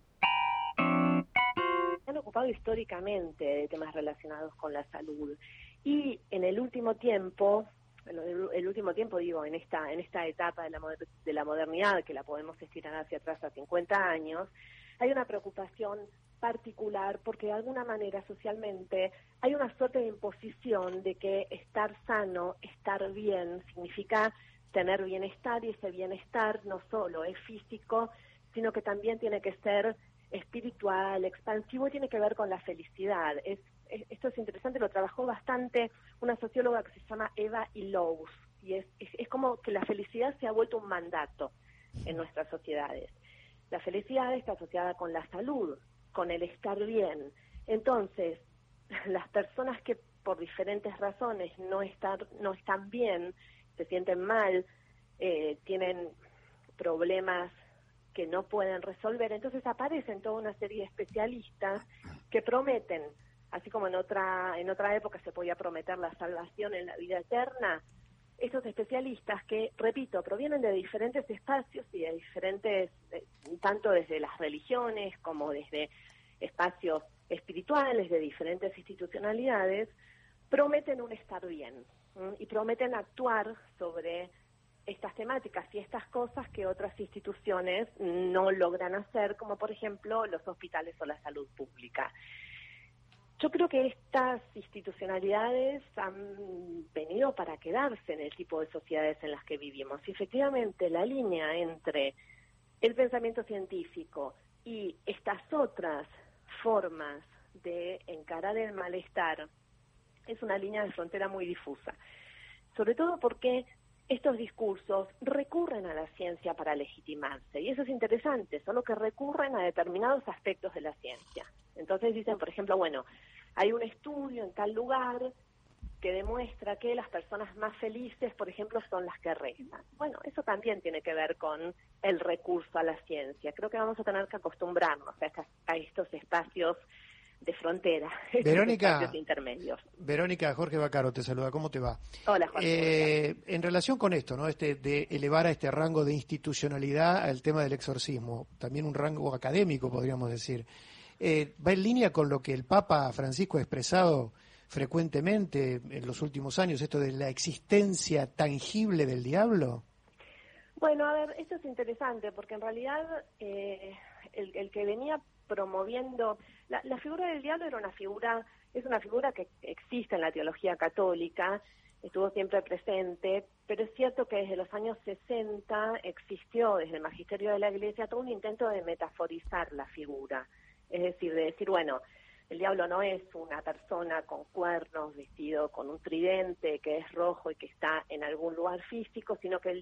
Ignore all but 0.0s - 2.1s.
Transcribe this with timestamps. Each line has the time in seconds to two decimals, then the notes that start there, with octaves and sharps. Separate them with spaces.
0.23 G5 G#5 A#5 B5
0.78 F3 C4 D4 C#5 E5
1.36 F#5 B5
1.57 F4 F#4 C5